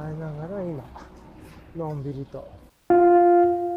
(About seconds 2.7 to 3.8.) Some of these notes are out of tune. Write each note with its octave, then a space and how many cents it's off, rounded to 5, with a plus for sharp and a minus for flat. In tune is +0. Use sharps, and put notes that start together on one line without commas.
F4 +0 F5 +0